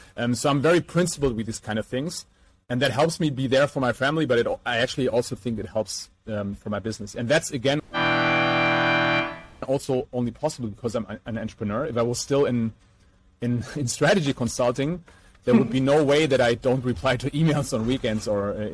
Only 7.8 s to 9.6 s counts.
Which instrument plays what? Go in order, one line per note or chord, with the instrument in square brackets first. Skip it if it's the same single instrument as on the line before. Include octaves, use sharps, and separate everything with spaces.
[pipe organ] B2 E3 D4 G5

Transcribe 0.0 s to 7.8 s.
Um, so I'm very principled with these kind of things and that helps me be there for my family. But it, I actually also think it helps um, for my business, and that's again